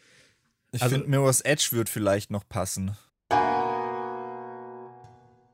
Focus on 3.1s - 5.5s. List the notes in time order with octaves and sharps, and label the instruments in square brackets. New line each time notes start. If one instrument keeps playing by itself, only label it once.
[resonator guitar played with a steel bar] B2 A#3 [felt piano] F#5 G#5